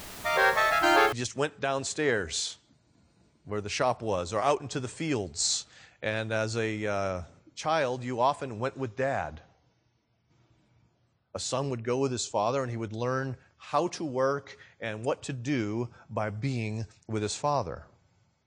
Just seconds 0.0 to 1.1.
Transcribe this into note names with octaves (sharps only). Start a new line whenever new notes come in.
D#5 F5 A#5 D6
G4 A#4 C5 C#5
D#5 E5 A5 C#6
E5 F5 G#5
D#4 F4 G5 C6 F6 G6
G#4 A4 C#5 F5 G5